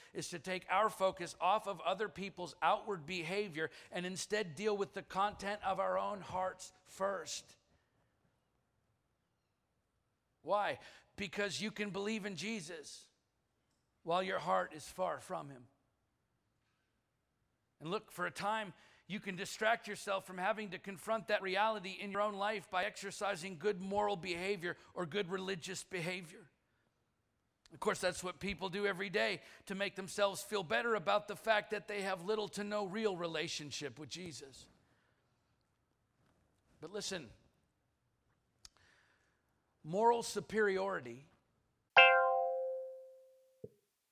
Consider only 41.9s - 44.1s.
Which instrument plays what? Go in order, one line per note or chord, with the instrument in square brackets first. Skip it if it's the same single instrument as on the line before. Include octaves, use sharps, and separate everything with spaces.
[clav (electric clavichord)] C5 F5 G5